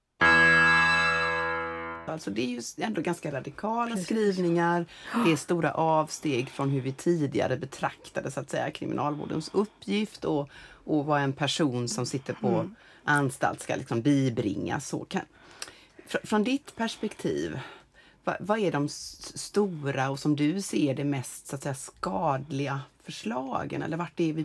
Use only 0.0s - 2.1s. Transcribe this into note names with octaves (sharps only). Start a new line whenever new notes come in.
E2 D6 E6 G#6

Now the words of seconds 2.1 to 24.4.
Alltså det är ju ändå ganska radikala skrivningar. Det är stora avsteg från hur vi tidigare betraktade så att säga kriminalvårdens uppgift och, och vad en person som sitter på anstalt ska liksom bibringa. Så kan, fr- från ditt perspektiv, vad, vad är de stora och som du ser det mest så att säga, skadliga förslagen? Eller vart är vi